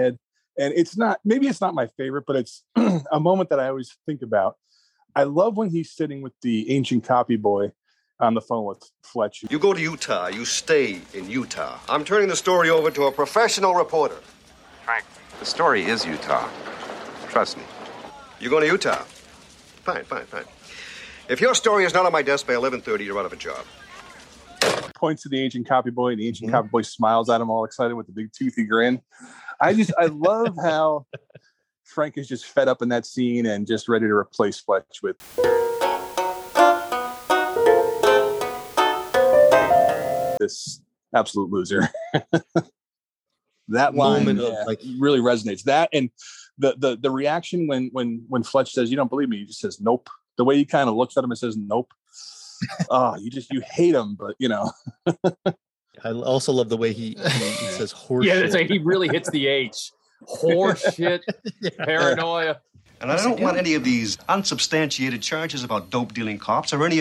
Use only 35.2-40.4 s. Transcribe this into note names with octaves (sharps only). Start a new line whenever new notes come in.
B4
B2 A#4
F#3 A3 C#4
F#3
A3 D4 F4
B3
D#4 F#4
A#4
F3 A4
A3 C4 G#4
B3
D#4 F#4 A4
B3 C5
D5
D#4 G#4 C5 E5
E5
F5
D#3